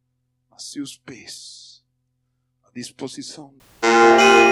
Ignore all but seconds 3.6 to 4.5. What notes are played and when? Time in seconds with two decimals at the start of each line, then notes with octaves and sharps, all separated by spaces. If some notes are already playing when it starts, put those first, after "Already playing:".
3.83 A#2
4.01 C3 G5
4.18 A#2 D#7 F#7